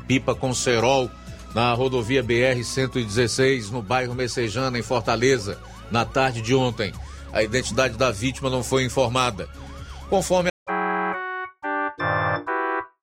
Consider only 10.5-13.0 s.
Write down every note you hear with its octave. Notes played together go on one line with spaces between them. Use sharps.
F#3 E4 G#4 G5
F#4 F#5
D4 G4
G2 A#2 D#3 C5 D6 A6
E4 F#4 G4 B4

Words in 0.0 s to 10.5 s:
pipa com cerol na rodovia BR-116, no bairro Messejana, em Fortaleza, na tarde de ontem. A identidade da vítima não foi informada. Conforme